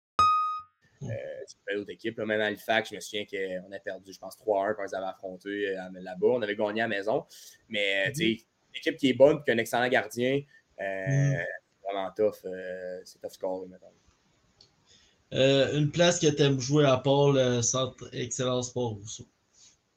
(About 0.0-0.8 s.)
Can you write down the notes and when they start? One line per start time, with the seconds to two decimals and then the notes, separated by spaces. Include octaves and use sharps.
0.19 D#6